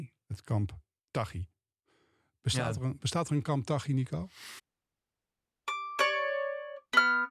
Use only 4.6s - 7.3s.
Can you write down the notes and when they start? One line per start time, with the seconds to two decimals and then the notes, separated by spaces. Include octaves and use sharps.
5.68 D6
5.99 C#5 D5
6.93 B3 F6